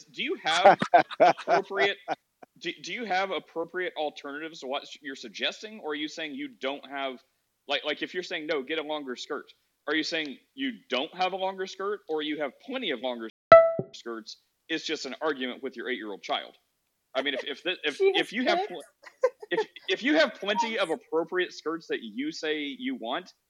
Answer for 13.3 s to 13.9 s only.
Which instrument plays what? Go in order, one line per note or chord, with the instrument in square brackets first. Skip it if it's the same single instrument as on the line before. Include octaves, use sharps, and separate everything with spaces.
[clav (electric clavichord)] E5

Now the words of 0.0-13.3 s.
Do you have appropriate? Do, do you have appropriate alternatives to what you're suggesting, or are you saying you don't have like like if you're saying no, get a longer skirt? Are you saying you don't have a longer skirt, or you have plenty of longer